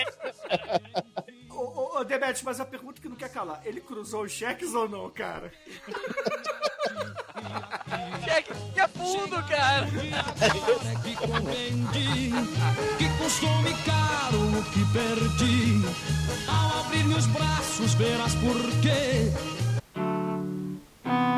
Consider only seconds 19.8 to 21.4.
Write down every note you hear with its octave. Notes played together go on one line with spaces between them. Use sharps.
D3 F#3 A3
C3 E3 B3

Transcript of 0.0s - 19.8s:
Ô, ô, ô Demetrius, mas a pergunta que não quer calar, ele cruzou os cheques ou não, cara? Fundo, cara. Que compreendi que custou-me caro o que perdi. Ao abrir meus braços, verás por quê.